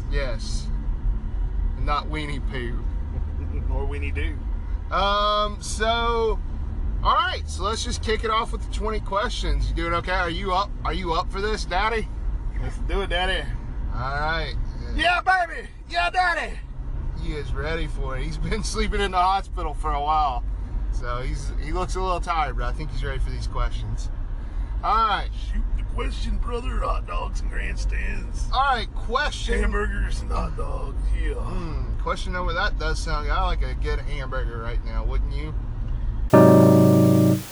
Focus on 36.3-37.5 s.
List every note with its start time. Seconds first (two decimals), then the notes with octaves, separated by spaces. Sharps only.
36.33 G#2 C3 F#3 D#4 D5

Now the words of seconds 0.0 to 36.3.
Yes, not Weenie Poo. or Weenie Do. Um, so all right, so let's just kick it off with the 20 questions. You doing okay? Are you up? Are you up for this, Daddy? Let's do it, Daddy. All right. Yeah, baby. Yeah, Daddy. He is ready for it. He's been sleeping in the hospital for a while. So he's he looks a little tired, but I think he's ready for these questions. All right. Shoot the question, brother. Hot dogs and grandstands. All right, question. Hamburgers and hot dogs. Yeah. Hmm, question number that does sound I like a good hamburger right now, wouldn't you?